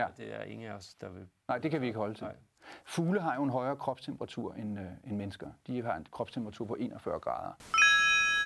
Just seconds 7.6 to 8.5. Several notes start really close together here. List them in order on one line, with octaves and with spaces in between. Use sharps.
E6 D#7 G#6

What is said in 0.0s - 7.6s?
Ja. Det er ingen af os, der vil... Nej, det kan vi ikke holde til. Nej. Fugle har jo en højere kropstemperatur end, øh, end mennesker. De har en kropstemperatur på 41 grader.